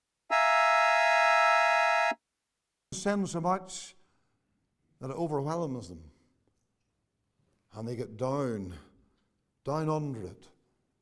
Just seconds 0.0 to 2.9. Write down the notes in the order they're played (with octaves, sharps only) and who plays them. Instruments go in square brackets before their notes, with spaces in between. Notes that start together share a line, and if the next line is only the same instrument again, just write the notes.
[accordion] E5 F5 G#5 A#5 E6